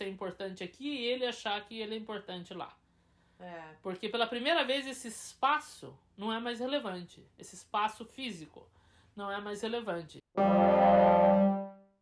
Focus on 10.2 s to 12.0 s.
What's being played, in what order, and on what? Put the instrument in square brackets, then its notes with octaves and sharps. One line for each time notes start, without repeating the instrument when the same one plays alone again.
[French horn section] F2 F3 [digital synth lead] G3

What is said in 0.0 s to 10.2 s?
é importante aqui e ele achar que ele é importante lá. É. Porque pela primeira vez esse espaço não é mais relevante. Esse espaço físico não é mais relevante.